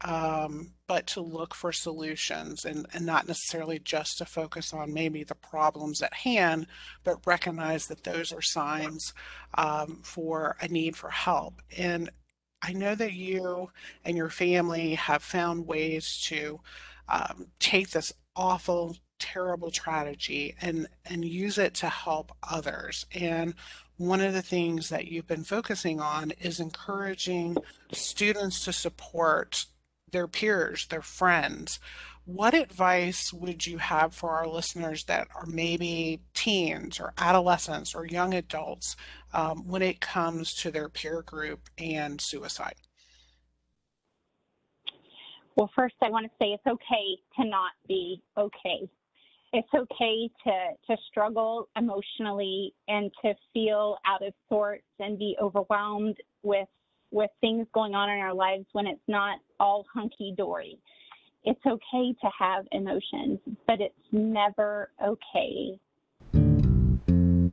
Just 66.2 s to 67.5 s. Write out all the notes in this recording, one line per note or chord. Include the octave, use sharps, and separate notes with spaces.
D#2 A2 D3
F#1 B1
F2